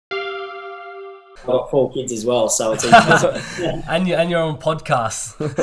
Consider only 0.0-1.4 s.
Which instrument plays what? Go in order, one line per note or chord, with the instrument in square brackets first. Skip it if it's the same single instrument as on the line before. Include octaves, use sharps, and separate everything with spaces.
[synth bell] G4 D6 E6 [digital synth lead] F5